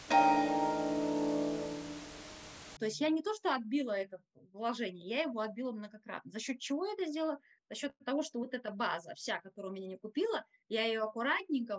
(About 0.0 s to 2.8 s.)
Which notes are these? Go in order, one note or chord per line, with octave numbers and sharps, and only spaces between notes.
E3 A3 D4 D#4 A#4 C#5 F5 G5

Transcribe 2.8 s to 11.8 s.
То есть я не то, что отбила это вложение, я его отбила многократно. За счет чего я это сделала? За счет того, что вот эта база вся, которую меня не купила, я ее аккуратненько